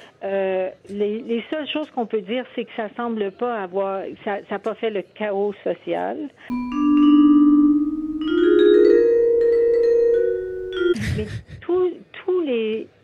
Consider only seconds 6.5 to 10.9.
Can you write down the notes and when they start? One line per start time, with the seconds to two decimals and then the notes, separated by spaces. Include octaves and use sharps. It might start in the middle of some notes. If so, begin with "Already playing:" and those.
Already playing: B3
6.72 D4
6.97 D4
7.03 D#4
8.21 D#4
8.28 F4
8.38 F#4
8.43 G#4
8.59 G#4
8.74 A#4
8.85 B4
8.90 A#4
9.41 A#4
9.52 B4
9.74 B4
9.83 A#4
10.14 F#4
10.73 F#4
10.77 F4